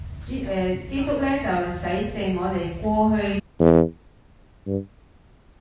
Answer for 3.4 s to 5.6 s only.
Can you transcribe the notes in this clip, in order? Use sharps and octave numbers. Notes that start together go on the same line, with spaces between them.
E2
G2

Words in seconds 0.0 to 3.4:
主诶、基督咧就洗净我哋过去、